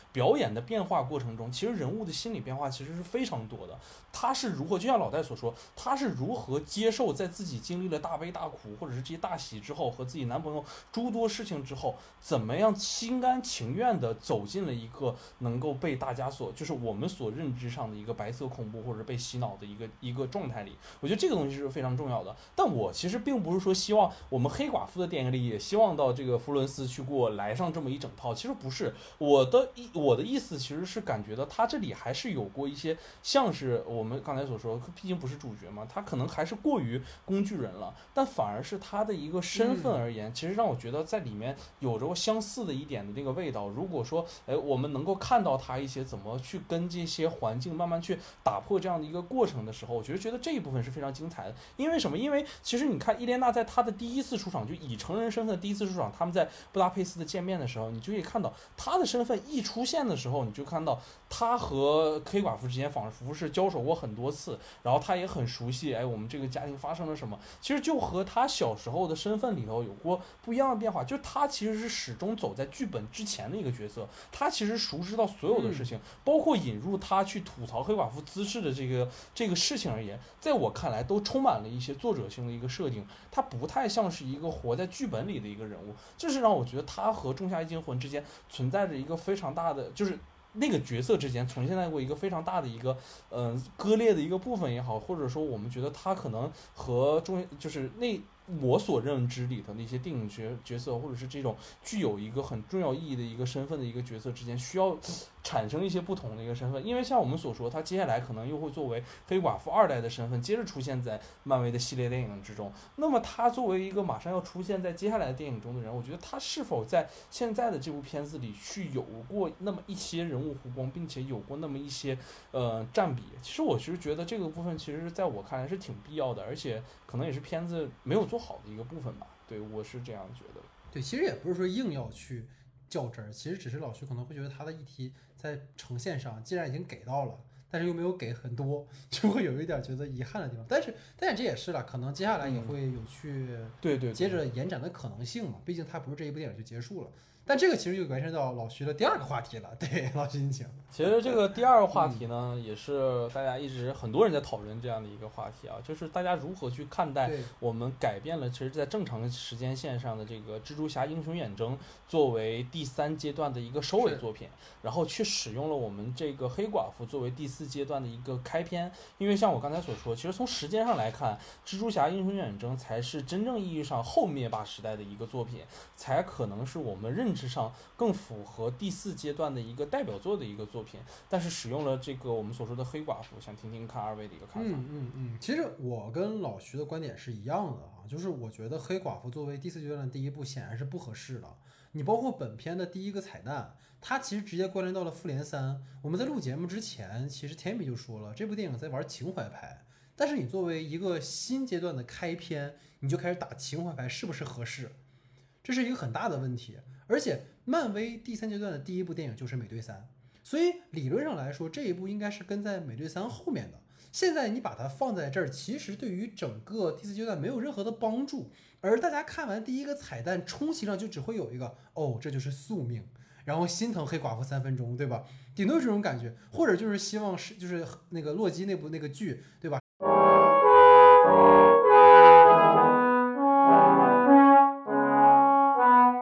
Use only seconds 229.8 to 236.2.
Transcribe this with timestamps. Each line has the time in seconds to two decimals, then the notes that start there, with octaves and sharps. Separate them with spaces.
230.02 G#2 E3 G3 A#3 A#4 C#5
230.63 G#4 B4
231.23 G2 E3 A#3 A#4 C#5
231.84 G#4 B4
232.44 E2 D#3 G#3 E4 G#4
232.75 B3
233.35 C#4
233.65 C#3 E3 G3 B3
233.96 B3
234.26 C#4
234.87 C#3 G#3 B3
235.17 C#4
235.77 B3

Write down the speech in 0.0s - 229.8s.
表演的变化过程中，其实人物的心理变化其实是非常多的。他是如何，就像老戴所说，他是如何接受在自己经历了大悲大苦或者是这些大喜之后，和自己男朋友诸多做事情之后，怎么样心甘情愿地走进了一个能够被大家所，就是我们所认知上的一个白色恐怖或者被洗脑的一个一个状态里。我觉得这个东西是非常重要的。但我其实并不是说希望我们黑寡妇的电影里也希望到这个弗伦斯去给我来上这么一整套，其实不是。我的意我的意思其实是感觉到他这里还是有过一些像是我们刚才所说，毕竟不是主角嘛，他可能还是过于工具人了，但反而是他的一个身份而言，其实让我觉得在里面有着相似的一点的那个味道。如果说，哎，我们能够看到他一些怎么去跟这些环境慢慢去打破这样的一个过程的时候，我觉得觉得这一部分是非常精彩的。因为什么？因为其实你看伊莲娜在她的第一次出场，就以成人身份第一次出场，他们在布达佩斯的见面的时候，你就可以看到她的身份一出现的时候，你就看到她和黑寡妇之间仿佛是交手过很多次，然后她也很熟悉，哎，我们这个家庭发生了什么？其实就和她小时候的身份里头有过不一样的变化，就他其实是始终走在剧本之前的一个角色，他其实熟知到所有的事情，包括引入他去吐槽黑寡妇姿势的这个这个事情而言，在我看来都充满了一些作者性的一个设定，他不太像是一个活在剧本里的一个人物，这是让我觉得他和《仲夏夜惊魂》之间存在着一个非常大的，就是那个角色之间存现在过一个非常大的一个嗯、呃割裂的一个部分也好，或者说我们觉得他可能和中就是那我所认知里头那些电影角角色，或者是这种具有一个很重要意义的一个身份的一个角色之间，需要产生一些不同的一个身份，因为像我们所说，他接下来可能又会作为黑寡妇二代的身份，接着出现在漫威的系列电影之中。那么他作为一个马上要出现在接下来的电影中的人，我觉得他是否在现在的这部片子里去有过那么一些人物弧光，并且有过那么一些呃占比？其实我其实觉得这个部分，其实在我看来是挺必要的，而且可能也是片子没有做好的一个部分吧。对我是这样觉得。对，其实也不是说硬要去较真儿，其实只是老徐可能会觉得他的议题在呈现上既然已经给到了，但是又没有给很多， 就会有一点觉得遗憾的地方。但是，但是这也是了，可能接下来也会有去对对，接着延展的可能性嘛，毕竟它不是这一部电影就结束了。但这个其实就延伸到老徐的第二个话题了， 对，老徐你请。其实这个第二个话题呢，也是大家一直很多人在讨论这样的一个话题啊，就是大家如何去看待，我们改变了，其实，在正常时间线上的这个《蜘蛛侠：英雄远征》作为第三阶段的一个收尾作品，然后去使用了我们这个黑寡妇作为第四阶段的一个开篇。因为像我刚才所说，其实从时间上来看，《蜘蛛侠：英雄远征》才是真正意义上后灭霸时代的一个作品，才可能是我们认知上更符合第四阶段的一个代表作的一个作品。但是使用了这个我们所说的黑寡妇，想听听看二位的一个看法。嗯嗯嗯，其实我跟老徐的观点是一样的啊，就是我觉得黑寡妇作为第四阶段的第一部显然是不合适的。你包括本片的第一个彩蛋，它其实直接关联到了复联三。我们在录节目之前，其实甜米就说了，这部电影在玩情怀牌。但是你作为一个新阶段的开篇，你就开始打情怀牌，是不是合适？这是一个很大的问题。而且，漫威第三阶段的第一部电影就是美队三，所以理论上来说，这一部应该是跟在美队三后面的。现在你把它放在这儿，其实对于整个第四阶段没有任何的帮助。而大家看完第一个彩蛋，充其量就只会有一个哦，这就是宿命，然后心疼黑寡妇三分钟，对吧？顶多这种感觉，或者就是希望是就是那个洛基那部那个剧，对吧？